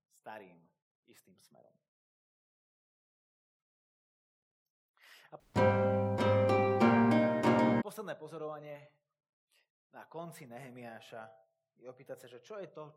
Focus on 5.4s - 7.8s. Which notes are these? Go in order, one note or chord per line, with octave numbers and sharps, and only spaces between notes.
G#2 G3 C4
G#2 G3 C4
G4
C2 A#2 G3 A#3 G4
D#4
C2 A#2 G3 A#3 D#4
D#4